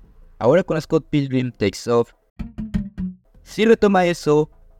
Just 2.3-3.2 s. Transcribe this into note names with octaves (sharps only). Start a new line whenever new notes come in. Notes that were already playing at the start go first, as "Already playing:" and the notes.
A#3
A3
G#3
G3
F#3